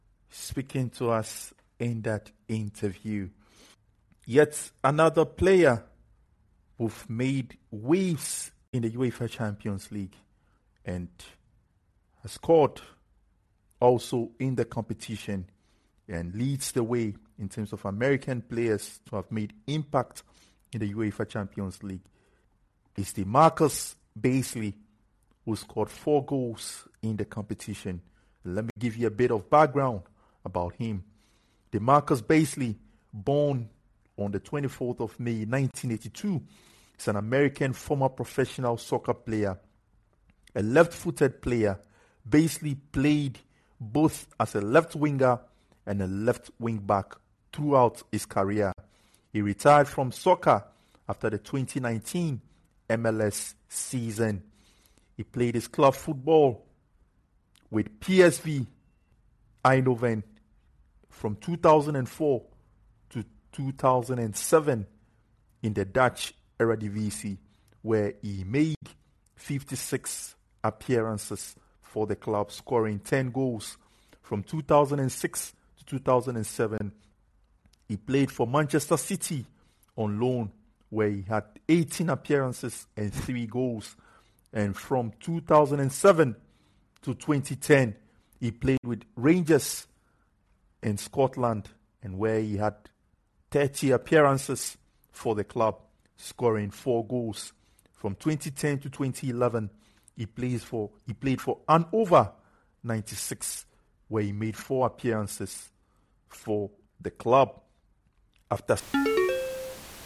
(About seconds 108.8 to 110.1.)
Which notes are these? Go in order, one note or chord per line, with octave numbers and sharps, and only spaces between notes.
C#4
A4
F#4
C5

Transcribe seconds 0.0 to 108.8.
speaking to us in that interview. Yet another player who've made waves in the UEFA Champions League and has scored also in the competition and leads the way in terms of American players to have made impact in the UEFA Champions League is DaMarcus Bassey, who scored four goals in the competition. Let me give you a bit of background about him. DaMarcus Bassey, born on the 24th of May 1982, is an American former professional soccer player, a left-footed player. Bassey played both as a left winger and a left wing back throughout his career. He retired from soccer after the 2019 MLS season. He played his club football with PSV Eindhoven from 2004 to 2007 in the Dutch Eredivisie, where he made 56 appearances for the club, scoring 10 goals. From 2006 to 2007, he played for Manchester City on loan, where he had 18 appearances and 3 goals. And from 2007 to 2010, he played with Rangers in Scotland, and where he had 30 appearances for the club, scoring 4 goals. From 2010 to 2011, he plays for he played for Hannover 96, where he made four appearances for the club. After